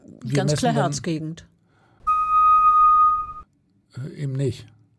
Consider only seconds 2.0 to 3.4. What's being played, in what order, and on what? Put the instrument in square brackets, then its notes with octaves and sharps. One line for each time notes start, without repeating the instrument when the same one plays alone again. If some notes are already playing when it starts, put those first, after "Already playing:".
[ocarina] D#6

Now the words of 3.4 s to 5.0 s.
Äh, eben nicht.